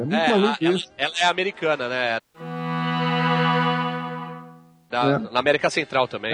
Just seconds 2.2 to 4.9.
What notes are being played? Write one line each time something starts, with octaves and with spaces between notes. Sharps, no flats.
E3 B3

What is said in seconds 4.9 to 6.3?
Da- É. Na América Central também.